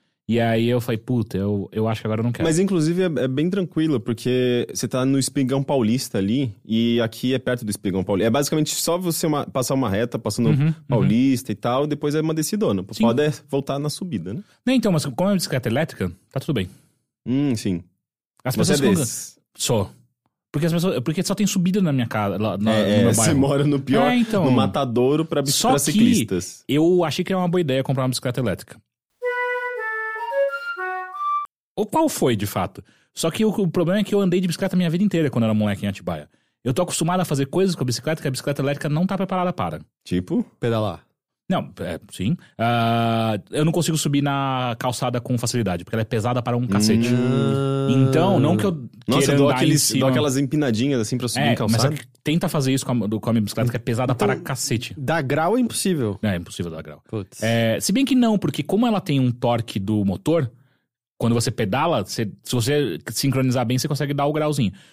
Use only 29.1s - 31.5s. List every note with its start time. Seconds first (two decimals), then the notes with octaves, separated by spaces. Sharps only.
29.21 B4
29.75 A4
30.16 A#5
30.30 C#5
30.48 F6
30.75 F#4
31.13 D6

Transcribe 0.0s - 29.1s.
E aí eu falei, puta, eu, eu acho que agora eu não quero. Mas inclusive é, é bem tranquilo, porque você tá no Espigão Paulista ali, e aqui é perto do Espigão Paulista. É basicamente só você uma- passar uma reta, passando Paulista e tal, depois é uma descidona. Sim. Pode é voltar na subida, né? Não, então, mas como é uma bicicleta elétrica, tá tudo bem. Hum, sim. As Você é pessoas. desses. Só. Porque as pessoas. Porque só tem subida na minha casa, lá na, É, no meu você bairro. mora no pior, É, então. no matadouro pra, bici- Só pra que ciclistas. eu achei que era uma boa ideia comprar uma bicicleta elétrica.